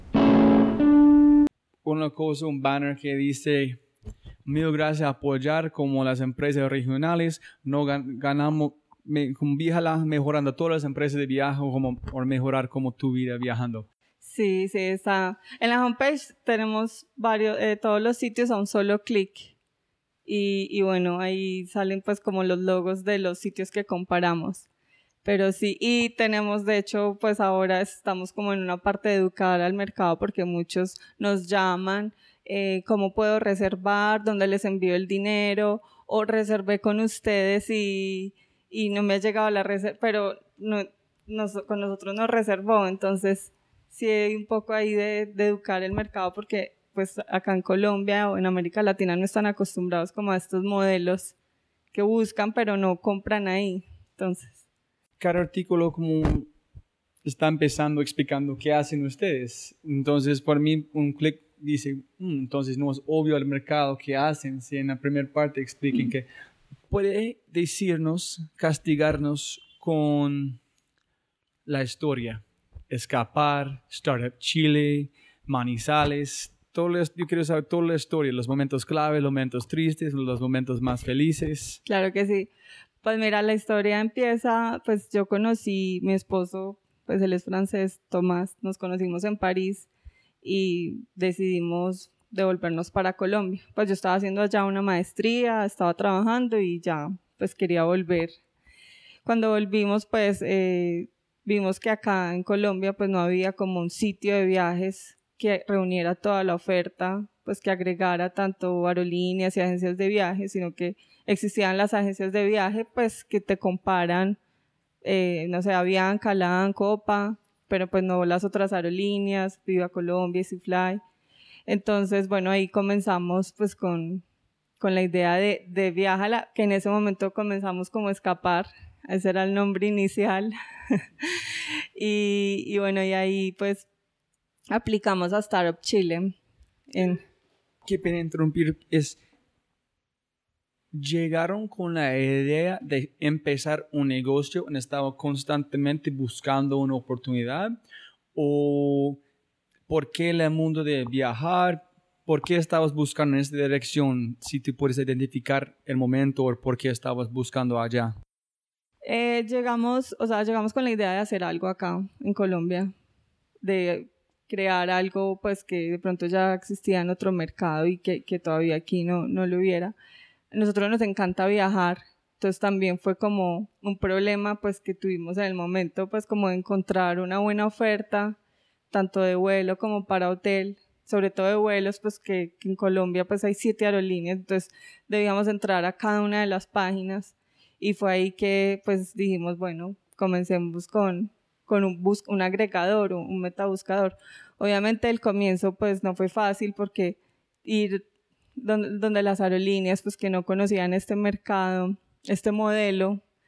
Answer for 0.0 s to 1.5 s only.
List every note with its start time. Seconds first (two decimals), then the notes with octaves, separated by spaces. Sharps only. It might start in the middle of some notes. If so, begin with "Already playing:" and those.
0.15 A3 C#4 E4 F#4 G#4
0.80 D4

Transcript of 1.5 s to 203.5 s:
una cosa, un banner que dice mil gracias a apoyar como las empresas regionales, no ganamos con Viajala mejorando todas las empresas de viaje como por mejorar como tu vida viajando. Sí, sí, está. En la homepage tenemos varios, eh, todos los sitios a un solo clic y, bueno, ahí salen pues como los logos de los sitios que comparamos. Pero sí, y tenemos, de hecho, pues ahora estamos como en una parte de educar al mercado porque muchos nos llaman eh, cómo puedo reservar, dónde les envío el dinero, o reservé con ustedes y, y no me ha llegado la reserva, pero con nosotros no reservó, entonces sí hay un poco ahí de, de, educar el mercado porque pues acá en Colombia o en América Latina no están acostumbrados como a estos modelos que buscan pero no compran ahí, entonces. Cada artículo como está empezando explicando qué hacen ustedes, entonces por mí un clic dice, mm, entonces no es obvio el mercado que hacen si en la primera parte expliquen que puede decirnos, castigarnos con la historia. Escapar, Startup Chile, Manizales, todo yo quiero saber toda la historia, los momentos clave, los momentos tristes, los momentos más felices. Claro que sí. Pues mira, la historia empieza, pues yo conocí, mi esposo, pues él es francés, Tomás, nos conocimos en París y decidimos devolvernos para Colombia. Pues yo estaba haciendo allá una maestría, estaba trabajando y ya, pues quería volver. Cuando volvimos, pues eh, vimos que acá en Colombia, pues no había como un sitio de viajes que reuniera toda la oferta, pues que agregara tanto aerolíneas y agencias de viaje, sino que existían las agencias de viaje, pues que te comparan, eh, no sé, Avianca, LAN, Copa, pero pues no las otras aerolíneas, Viva Colombia, Fly. Entonces, bueno, ahí comenzamos pues con, con la idea de, de Viajala, que en ese momento comenzamos como escapar, ese era el nombre inicial. y, y, bueno, y ahí pues aplicamos a Startup Chile. En... Qué pena interrumpir, es llegaron con la idea de empezar un negocio, han estado constantemente buscando una oportunidad o por qué el mundo de viajar, por qué estabas buscando en esta dirección, si tú puedes identificar el momento o por qué estabas buscando allá. Eh, llegamos, o sea, llegamos con la idea de hacer algo acá en Colombia, de crear algo pues que de pronto ya existía en otro mercado y que, que todavía aquí no, no lo hubiera. Nosotros nos encanta viajar, entonces también fue como un problema pues que tuvimos en el momento pues como encontrar una buena oferta tanto de vuelo como para hotel, sobre todo de vuelos pues que, en Colombia pues hay siete aerolíneas, entonces debíamos entrar a cada una de las páginas y fue ahí que pues dijimos bueno comencemos con con un, bus un agregador, un, un metabuscador. Obviamente el comienzo pues no fue fácil porque ir donde, las aerolíneas pues que no conocían este mercado, este modelo,